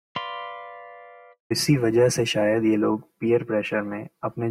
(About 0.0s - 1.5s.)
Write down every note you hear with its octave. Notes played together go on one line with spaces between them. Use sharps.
B4 D5 F5 C6